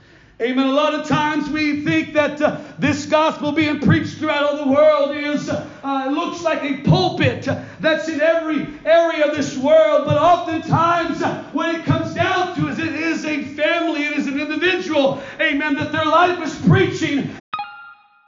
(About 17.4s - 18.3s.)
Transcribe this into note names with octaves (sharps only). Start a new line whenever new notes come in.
D#6
G#5
F6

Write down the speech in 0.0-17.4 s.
Amen. A lot of times we think that uh, this gospel being preached throughout all the world is uh, looks like a pulpit that's in every area of this world, but oftentimes uh, when it comes down to it, it is a family, it is an individual, amen, that their life is preaching,